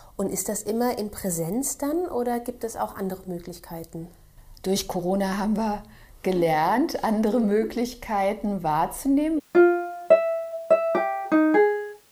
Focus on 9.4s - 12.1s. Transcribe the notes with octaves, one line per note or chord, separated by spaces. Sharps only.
F4
E5
E5
G4
D#4
G#4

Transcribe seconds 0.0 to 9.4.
Und ist das immer in Präsenz dann oder gibt es auch andere Möglichkeiten? Durch Corona haben wir gelernt, andere Möglichkeiten wahrzunehmen.